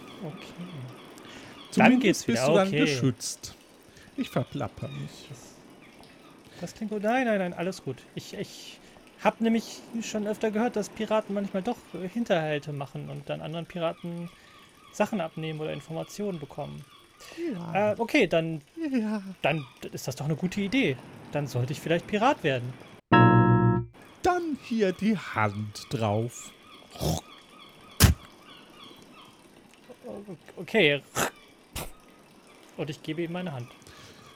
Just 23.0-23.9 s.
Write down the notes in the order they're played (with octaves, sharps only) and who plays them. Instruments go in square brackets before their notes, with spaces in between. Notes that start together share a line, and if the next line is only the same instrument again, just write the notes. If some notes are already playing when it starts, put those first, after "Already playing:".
[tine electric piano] B1 A#2 F4 A#5 E6 G#6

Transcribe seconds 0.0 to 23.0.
Okay. Zumindest geht's bist wieder, du dann okay. geschützt. Ich verplapper mich. Das klingt gut. Nein, nein, nein, alles gut. Ich, ich habe nämlich schon öfter gehört, dass Piraten manchmal doch Hinterhalte machen und dann anderen Piraten Sachen abnehmen oder Informationen bekommen. Ja. Äh, okay, dann, ja. dann ist das doch eine gute Idee. Dann sollte ich vielleicht Pirat werden.